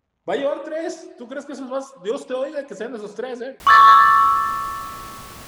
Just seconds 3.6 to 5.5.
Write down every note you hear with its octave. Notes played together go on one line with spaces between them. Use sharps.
C#6 D6 E6 G#6 A6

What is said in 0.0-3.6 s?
Va a llevar tres. ¿Tú crees que esos más? Dios te oiga que sean esos tres, ¿eh?